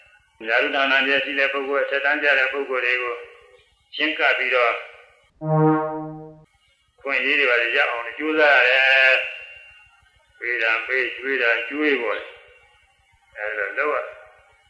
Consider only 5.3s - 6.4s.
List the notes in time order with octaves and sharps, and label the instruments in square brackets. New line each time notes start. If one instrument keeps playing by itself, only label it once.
[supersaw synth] D#3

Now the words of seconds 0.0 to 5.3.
ယာရုဒါနပြည့်ရှိတဲ့ပုဂ္ဂိုလ်ဆက်တန်းကြတဲ့ပုဂ္ဂိုလ်တွေကိုရှင်းကပ်ပြီးတော့